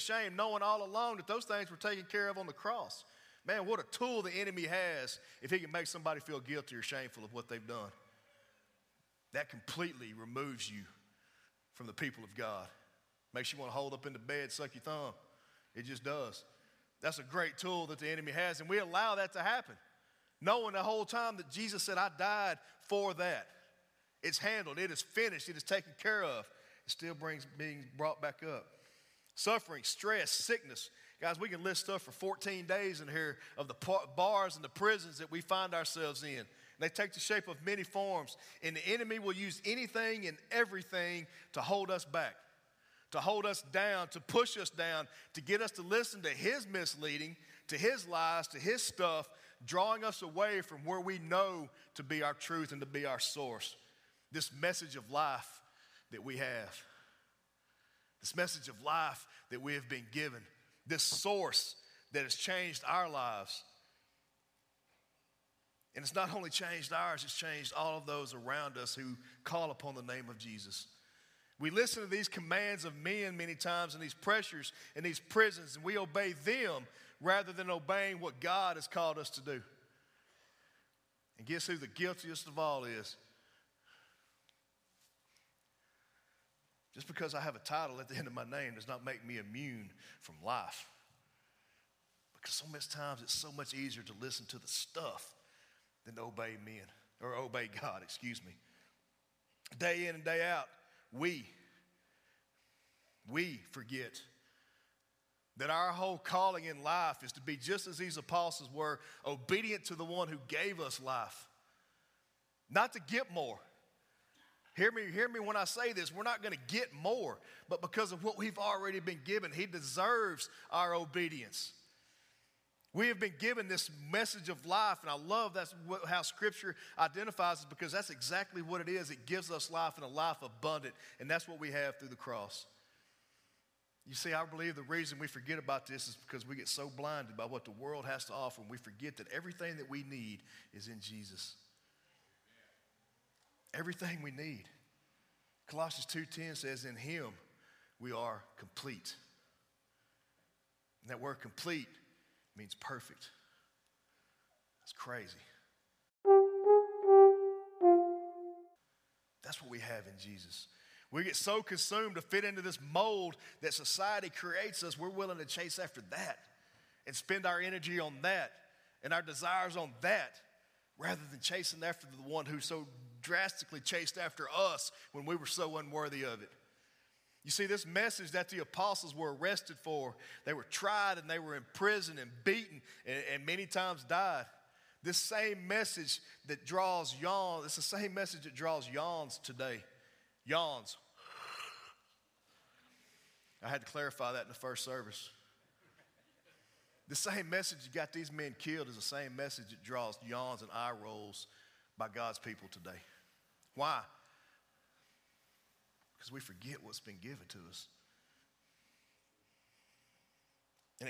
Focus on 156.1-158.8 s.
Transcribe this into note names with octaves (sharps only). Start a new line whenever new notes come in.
G4
G#4
G4
F4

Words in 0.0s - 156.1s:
shame, knowing all along that those things were taken care of on the cross. Man, what a tool the enemy has if he can make somebody feel guilty or shameful of what they've done. That completely removes you from the people of God. Makes you want to hold up in the bed, suck your thumb. It just does. That's a great tool that the enemy has, and we allow that to happen, knowing the whole time that Jesus said, I died for that. It's handled, it is finished, it is taken care of. It still brings being brought back up. Suffering, stress, sickness. Guys, we can list stuff for 14 days in here of the bars and the prisons that we find ourselves in. They take the shape of many forms, and the enemy will use anything and everything to hold us back to hold us down, to push us down, to get us to listen to his misleading, to his lies, to his stuff, drawing us away from where we know to be our truth and to be our source. This message of life that we have, this message of life that we have been given, this source that has changed our lives. And it's not only changed ours, it's changed all of those around us who call upon the name of Jesus. We listen to these commands of men many times and these pressures and these prisons, and we obey them rather than obeying what God has called us to do. And guess who the guiltiest of all is? Just because I have a title at the end of my name does not make me immune from life. Because so much times it's so much easier to listen to the stuff than to obey men, or obey God, excuse me. Day in and day out, we, we forget that our whole calling in life is to be just as these apostles were, obedient to the one who gave us life. Not to get more. Hear me, hear me when I say this. We're not going to get more, but because of what we've already been given, He deserves our obedience. We have been given this message of life, and I love that's how Scripture identifies it because that's exactly what it is. It gives us life and a life abundant, and that's what we have through the cross. You see, I believe the reason we forget about this is because we get so blinded by what the world has to offer, and we forget that everything that we need is in Jesus. Everything we need. Colossians 2:10 says, "In Him we are complete." And that word complete means perfect. That's crazy.